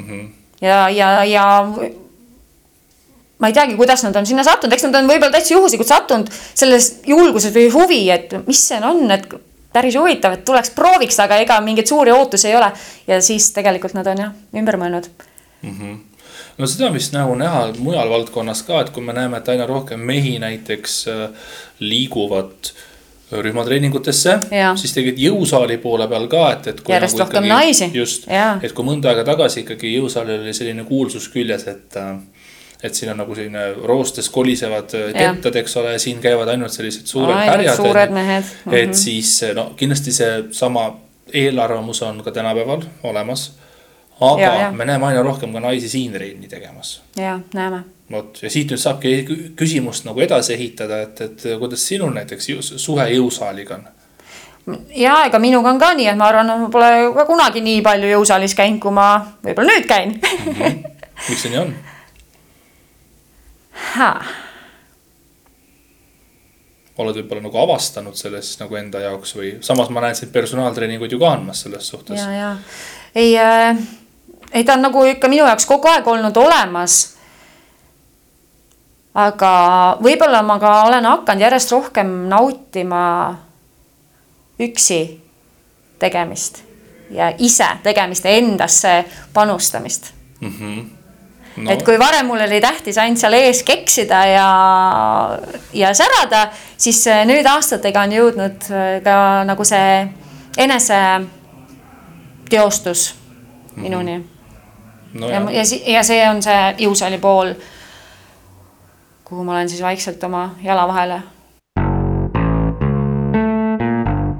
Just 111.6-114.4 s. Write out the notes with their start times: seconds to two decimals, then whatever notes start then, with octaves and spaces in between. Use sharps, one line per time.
111.77 F#1
112.35 A1
112.81 C#2
113.34 A3
113.80 A#2
114.06 G1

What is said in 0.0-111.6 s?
-hmm. ja, ja, ja ma ei teagi, kuidas nad on sinna sattunud, eks nad on võib-olla täitsa juhuslikult sattunud selles julguses või huvi, et mis see on, et päris huvitav, et tuleks prooviks, aga ega mingeid suuri ootusi ei ole. ja siis tegelikult nad on jah, ümber mõelnud mm. -hmm no seda on vist nagu näha mujal valdkonnas ka, et kui me näeme, et aina rohkem mehi näiteks äh, liiguvad rühmatreeningutesse, siis tegelikult jõusaali poole peal ka, et, et. järjest nagu rohkem naisi. just, et kui mõnda aega tagasi ikkagi jõusaalil oli selline kuulsus küljes, et äh, et siin on nagu selline roostes kolisevad äh, kettad, eks ole, siin käivad ainult sellised suured Ai, härjad. suured mehed mm. -hmm. et siis no kindlasti seesama eelarvamus on ka tänapäeval olemas. aga ja, ja. me näeme aina rohkem ka naisi siin trenni tegemas. ja, näeme. vot ja siit nüüd saabki küsimust nagu edasi ehitada, et, et kuidas sinul näiteks suhe jõusaaliga on? ja ega minuga on ka nii, et ma arvan, et ma pole ka kunagi nii palju jõusaalis käinud, kui ma võib-olla nüüd käin mm. -hmm. miks see nii on? Oled võib-olla nagu avastanud sellest nagu enda jaoks või samas ma näen sind personaaltreeninguid ju ka andmas selles suhtes. ja, ja ei äh,, ei ta on nagu ikka minu jaoks kogu aeg olnud olemas. aga võib-olla ma ka olen hakanud järjest rohkem nautima üksi tegemist ja ise tegemist ja endasse panustamist mm. -hmm no.. et kui varem mul oli tähtis ainult seal ees keksida ja, ja särada, siis nüüd aastatega on jõudnud äh, ka nagu see enese teostus minuni mm. -hmm. No ja, ja, ja see on see jõusaali pool, kuhu ma olen siis vaikselt oma jala vahele